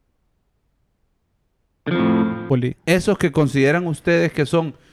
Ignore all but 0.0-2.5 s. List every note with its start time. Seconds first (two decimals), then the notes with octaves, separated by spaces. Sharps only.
1.87 D3
1.91 F3
1.95 F2
1.99 A2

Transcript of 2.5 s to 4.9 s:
esos que consideran ustedes que son